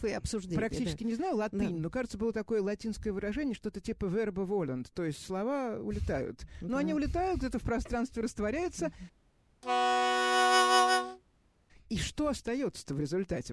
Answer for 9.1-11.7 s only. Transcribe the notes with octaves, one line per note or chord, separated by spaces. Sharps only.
B3 F#4